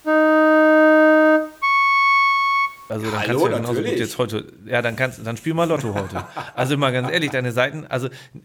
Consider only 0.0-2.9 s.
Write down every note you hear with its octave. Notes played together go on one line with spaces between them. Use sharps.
D#4
C#6